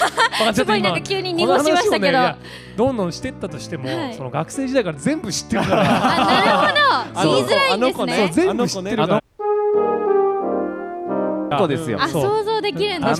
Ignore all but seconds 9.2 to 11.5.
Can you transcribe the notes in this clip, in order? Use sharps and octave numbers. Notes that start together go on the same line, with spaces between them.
G#4
G2 D#3 A#3 G#4
G4
D#2 D#3 G3 C4 F4
C2 C3 G3 C4 D#4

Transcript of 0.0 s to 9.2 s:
すごいなんか急に濁しましたけど、ねどんどんしてったとしても、はい。その学生時代から全部知ってるから。あなるほど。言いづらいんですそうね全部知ってるあから。